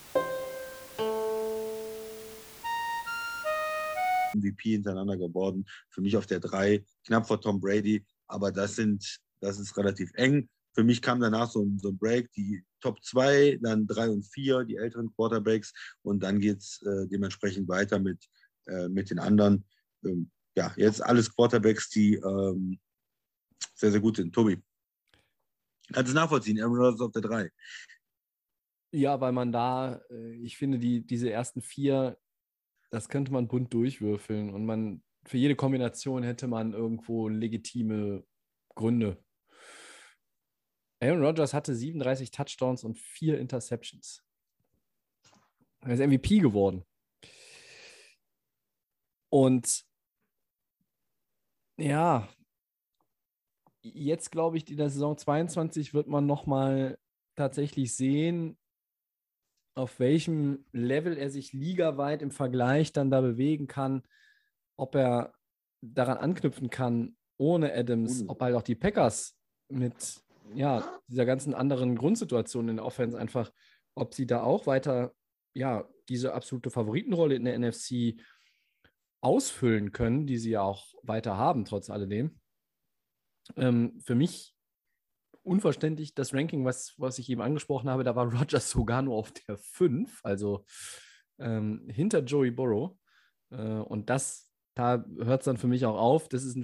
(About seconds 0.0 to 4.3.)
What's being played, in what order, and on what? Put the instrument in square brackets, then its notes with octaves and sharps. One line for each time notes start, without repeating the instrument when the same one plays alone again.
[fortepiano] C5
[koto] A3
[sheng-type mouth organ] A#5
F6
D#5
F#5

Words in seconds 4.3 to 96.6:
MVP hintereinander geworden. Für mich auf der 3, knapp vor Tom Brady, aber das sind, das ist relativ eng. Für mich kam danach so ein, so ein Break, die Top 2, dann 3 und 4, die älteren Quarterbacks und dann geht es äh, dementsprechend weiter mit, äh, mit den anderen. Ähm, ja, jetzt alles Quarterbacks, die ähm, sehr, sehr gut sind. Tobi. Kannst du nachvollziehen? Aaron Rodgers auf der 3. Ja, weil man da, äh, ich finde, die, diese ersten vier, das könnte man bunt durchwürfeln und man, für jede Kombination hätte man irgendwo legitime Gründe. Aaron Rodgers hatte 37 Touchdowns und vier Interceptions. Er ist MVP geworden. Und ja, jetzt glaube ich, in der Saison 22 wird man nochmal tatsächlich sehen, auf welchem Level er sich ligaweit im Vergleich dann da bewegen kann, ob er daran anknüpfen kann ohne Adams, ob halt auch die Packers mit ja, dieser ganzen anderen Grundsituation in der Offense einfach, ob sie da auch weiter, ja, diese absolute Favoritenrolle in der NFC ausfüllen können, die sie ja auch weiter haben, trotz alledem. Ähm, für mich unverständlich das Ranking, was, was ich eben angesprochen habe, da war Rogers sogar nur auf der 5, also ähm, hinter Joey Burrow. Äh, und das, da hört es dann für mich auch auf. Das ist ein